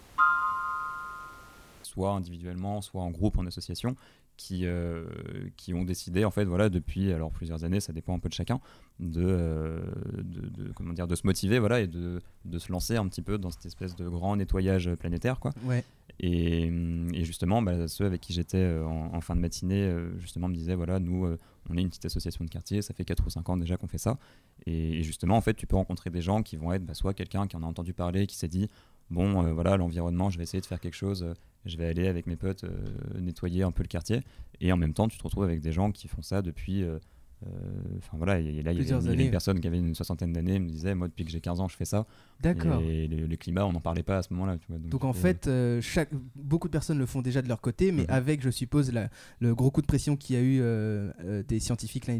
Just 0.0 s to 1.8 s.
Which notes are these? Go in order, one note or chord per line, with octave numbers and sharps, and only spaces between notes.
C6 D#6 F6